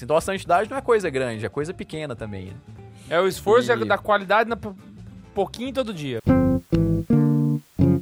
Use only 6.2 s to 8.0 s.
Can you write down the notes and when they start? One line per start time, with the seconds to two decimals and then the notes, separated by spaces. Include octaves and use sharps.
6.27 G1 F2 C3 C4
6.72 G#1 C#2 E3
7.10 D3 A#3
7.79 F#2 C#3 F3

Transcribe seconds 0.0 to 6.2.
Então a santidade não é coisa grande, é coisa pequena também. né? É o esforço E- da qualidade na pouquinho todo dia.